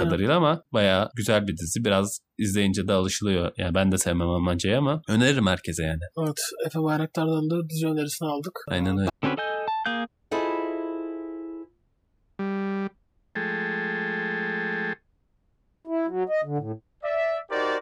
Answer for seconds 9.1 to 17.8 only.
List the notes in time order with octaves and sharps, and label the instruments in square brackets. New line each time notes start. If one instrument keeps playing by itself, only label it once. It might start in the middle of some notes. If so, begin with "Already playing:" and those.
[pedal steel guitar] D3 C4 C#4 F#4 B4
A4 D#5 G#5 G6
A5
A#3 G#4 F5 G6
[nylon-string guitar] E4 F4 G#4 A4 C5 D#5
[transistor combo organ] G3
F3 G#3 A3 G#4 A4 G5
[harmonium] E4
F#3
D#5
D3
A2
[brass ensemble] D5 E5
D#4 F#4 G4 A#4 C5 D5